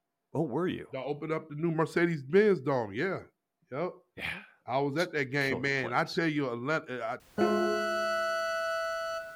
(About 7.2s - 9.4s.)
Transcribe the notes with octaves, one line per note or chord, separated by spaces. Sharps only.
G#3 F4 E5 F#6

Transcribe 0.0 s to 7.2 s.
Oh, were you? I opened up the new Mercedes Benz Dome. Yeah. Yep. Yeah. I was at that game, man. I tell you, Atlanta, uh,